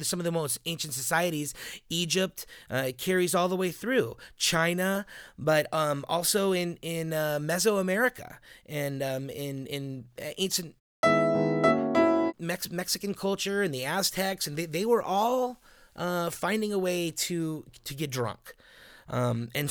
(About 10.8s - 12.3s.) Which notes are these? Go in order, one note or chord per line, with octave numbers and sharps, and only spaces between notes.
D#3 G#3 B3 E4 E5
D#3 G#3 B3 E4
A#3 C#4 F#4 E5
A#3 C#4 E4 F#4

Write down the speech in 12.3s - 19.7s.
Mex- Mexican culture and the Aztecs, and they, they were all uh, finding a way to to get drunk. Um, and